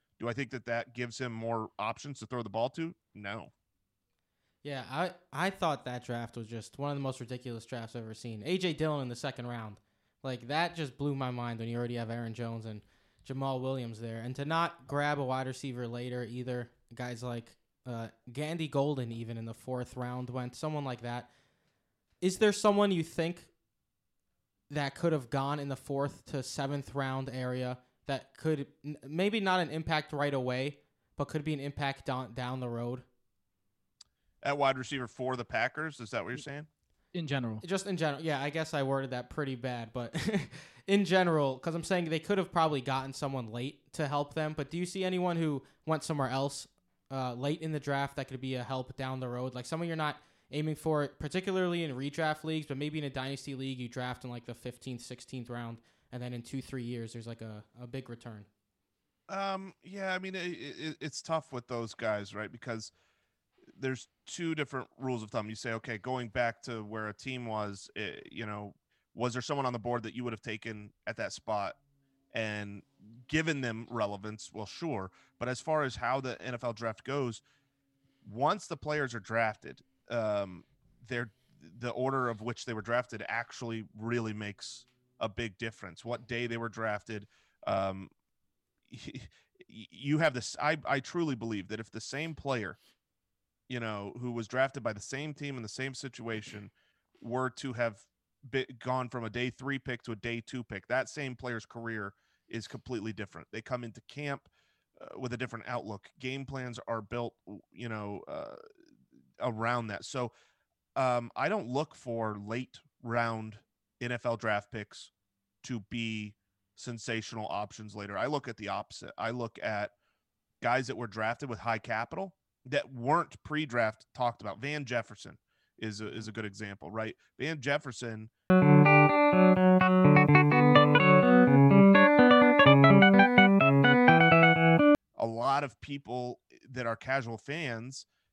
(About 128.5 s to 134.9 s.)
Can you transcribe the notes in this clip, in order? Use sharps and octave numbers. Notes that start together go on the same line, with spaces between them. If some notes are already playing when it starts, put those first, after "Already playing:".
Already playing: F#3
D3
D4 G4
D4
F#3
F#3
F#3 F#4
D3
F#4
D3
F#4
B3 F#4
D3 D5
B4
F#3 C#5
B3
C#3
G3
D4 C#5
B3
D5
D4
C#5
C#3 D5
E5
G3
F#5
B3
G5
G3 F#5
C#3 E5
B3 F#5
E3 G5
F#5
E3 E5
F#5
E3
D4